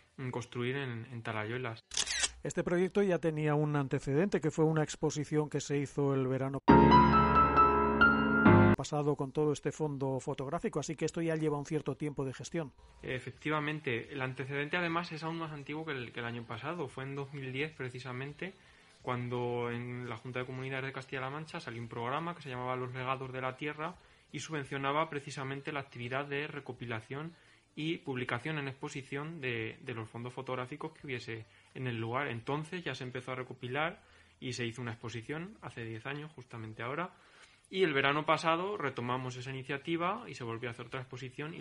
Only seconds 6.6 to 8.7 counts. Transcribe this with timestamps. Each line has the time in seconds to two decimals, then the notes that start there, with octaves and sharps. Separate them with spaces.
6.68 D2 C#3 F3 A#5
6.91 B5
7.13 E6
7.35 E6
7.57 E6
8.01 F6
8.45 G#1 G#2 F3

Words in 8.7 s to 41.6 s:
pasado con todo este fondo fotográfico, así que esto ya lleva un cierto tiempo de gestión. Efectivamente, el antecedente además es aún más antiguo que el, que año pasado, fue en 2010 precisamente cuando en la Junta de Comunidades de Castilla-La Mancha salió un programa que se llamaba Los legados de la tierra y subvencionaba precisamente la actividad de recopilación y publicación en exposición de, de los fondos fotográficos que hubiese en el lugar. Entonces ya se empezó a recopilar y se hizo una exposición hace 10 años, justamente ahora. Y el verano pasado retomamos esa iniciativa y se volvió a hacer otra exposición y